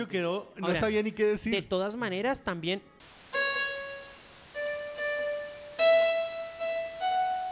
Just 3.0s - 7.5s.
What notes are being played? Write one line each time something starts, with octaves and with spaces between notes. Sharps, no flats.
C#5
D5
D5
E5
E5
F#5